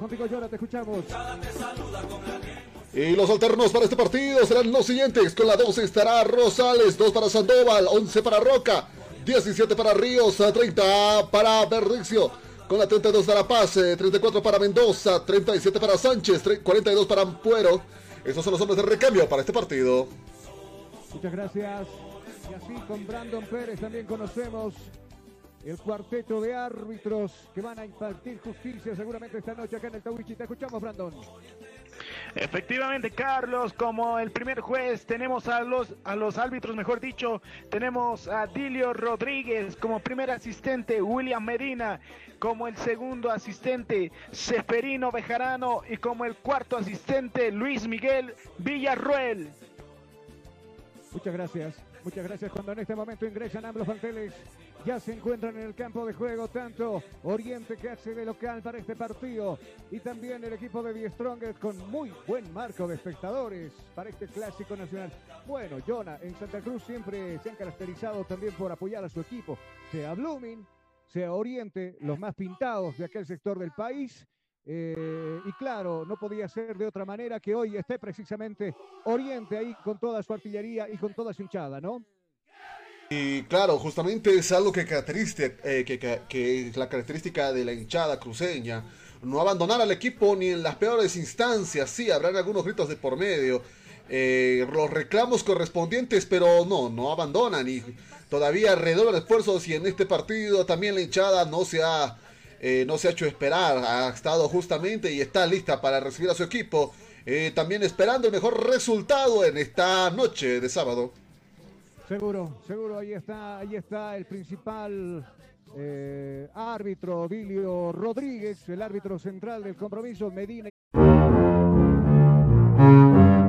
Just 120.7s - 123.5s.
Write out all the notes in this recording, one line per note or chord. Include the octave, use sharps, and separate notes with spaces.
D#2
F2
C#2
D2
A#1
C#3
G2